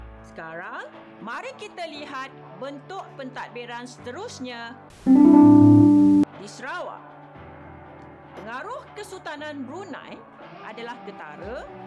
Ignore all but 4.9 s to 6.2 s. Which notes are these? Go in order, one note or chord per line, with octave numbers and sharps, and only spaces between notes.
G3 C4
D4
G3 E4
D4
A2
A2
G3
G3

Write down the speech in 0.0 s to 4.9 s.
sekarang mari kita lihat bentuk pentadbiran seterusnya